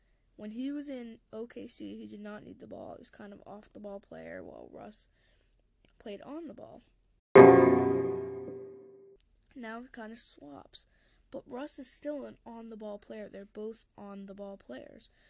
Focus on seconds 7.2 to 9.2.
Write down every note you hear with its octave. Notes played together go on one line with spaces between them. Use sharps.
F#2 B2 F3 G4